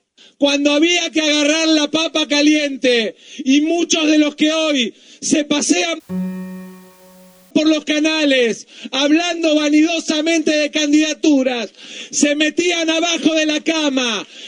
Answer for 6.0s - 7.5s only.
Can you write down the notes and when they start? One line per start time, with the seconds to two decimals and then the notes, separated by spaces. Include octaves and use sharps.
6.09 F#3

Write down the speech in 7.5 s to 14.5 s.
por los canales hablando vanidosamente de candidaturas, se metían abajo de la cama,